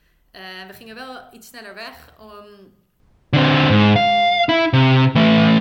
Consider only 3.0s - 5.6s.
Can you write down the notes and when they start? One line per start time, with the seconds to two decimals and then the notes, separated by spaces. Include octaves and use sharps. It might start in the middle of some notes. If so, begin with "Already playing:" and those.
3.33 D3 C4
3.70 G#2
3.96 F5
4.49 E4
4.73 C3
5.15 E3 A3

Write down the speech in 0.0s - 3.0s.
Eh, we gingen wel iets sneller weg, om-